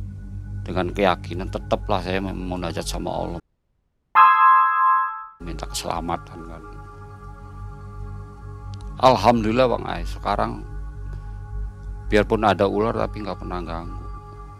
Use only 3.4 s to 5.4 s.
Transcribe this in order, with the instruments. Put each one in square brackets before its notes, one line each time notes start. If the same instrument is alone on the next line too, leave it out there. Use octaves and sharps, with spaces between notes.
[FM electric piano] A5 C6 D#6 E6 G#6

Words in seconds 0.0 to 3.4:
dengan keyakinan tetaplah saya memunajat sama Allah